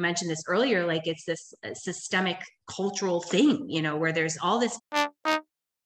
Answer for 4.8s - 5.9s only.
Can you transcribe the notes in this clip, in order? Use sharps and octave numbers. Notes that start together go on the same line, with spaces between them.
D4
D#4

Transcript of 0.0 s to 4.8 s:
mentioned this earlier like it's this systemic cultural thing, you know, where there's all this